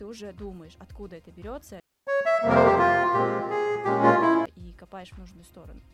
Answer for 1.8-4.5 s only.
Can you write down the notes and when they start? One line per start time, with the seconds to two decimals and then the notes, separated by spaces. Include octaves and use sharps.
2.08 C#5
2.26 E5
2.42 F2 C3 G3 A#3
2.50 A#4
2.55 C5
2.66 G4
2.78 F4
3.14 A#2 G#3 C4 G4
3.50 G#4
3.85 A#2 G#3 C#4 G4
4.03 F4
4.21 E4